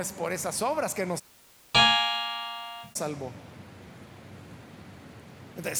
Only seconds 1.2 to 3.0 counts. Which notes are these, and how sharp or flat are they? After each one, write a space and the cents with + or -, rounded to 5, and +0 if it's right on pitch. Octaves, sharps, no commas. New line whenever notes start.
A#3 +0 G#5 +0